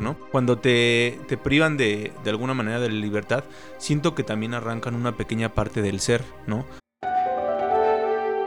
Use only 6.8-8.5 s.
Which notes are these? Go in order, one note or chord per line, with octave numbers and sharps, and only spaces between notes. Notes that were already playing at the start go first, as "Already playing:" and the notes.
G4 F#5
C5
G4 D5
E5
F#5
A4 G5
G4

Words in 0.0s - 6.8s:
¿no? Cuando te, te privan de, de alguna manera de la libertad, siento que también arrancan una pequeña parte del ser, ¿no?